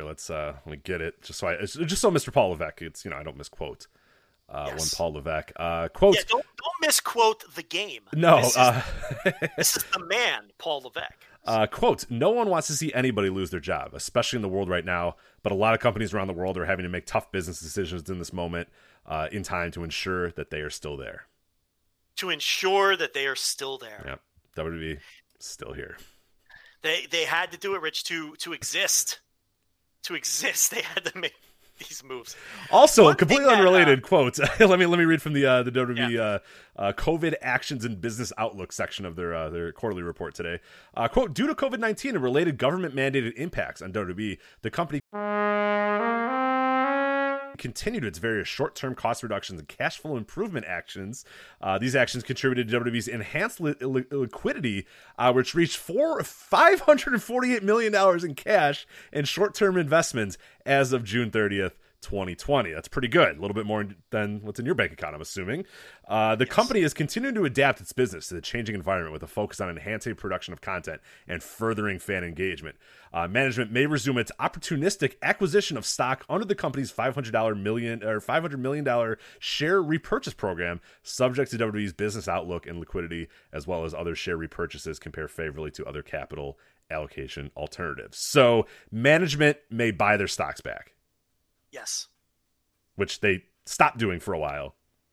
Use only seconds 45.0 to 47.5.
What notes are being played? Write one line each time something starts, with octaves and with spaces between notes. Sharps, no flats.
G#3
A#3
C4
C#4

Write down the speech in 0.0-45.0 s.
Let's uh, let me get it. Just so I, just so Mr. Paul Levesque. It's you know I don't misquote. Uh, Yes. One Paul Levesque. Uh, quote. Yeah, don't don't misquote the game. no. this is, Uh, this is the man, Paul Levesque. Uh, quote, no one wants to see anybody lose their job, especially in the world right now. But a lot of companies around the world are having to make tough business decisions in this moment uh, in time to ensure that they are still there. to ensure that they are still there. Yep. WWE still here. They they had to do it, Rich, to to exist. To exist, they had to make these moves. Also, One completely that, unrelated quote. let me let me read from the uh, the WWE uh, uh, COVID actions and business outlook section of their uh, their quarterly report today. Uh, quote: Due to COVID nineteen and related government mandated impacts on WWE, the company